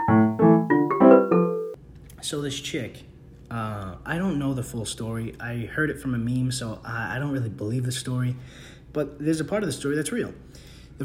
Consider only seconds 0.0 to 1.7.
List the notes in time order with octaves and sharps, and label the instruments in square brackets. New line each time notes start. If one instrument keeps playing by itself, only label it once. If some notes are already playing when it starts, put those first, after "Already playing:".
Already playing: [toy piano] E4
[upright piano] A2
E3 A3
[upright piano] D3 [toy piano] F4
[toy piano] G4
[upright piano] G3 C4 E4
[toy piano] B4
[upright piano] F3 [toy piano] A4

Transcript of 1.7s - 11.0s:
So this chick, uh, I don't know the full story. I heard it from a meme, so I, I don't really believe the story. But there's a part of the story that's real. The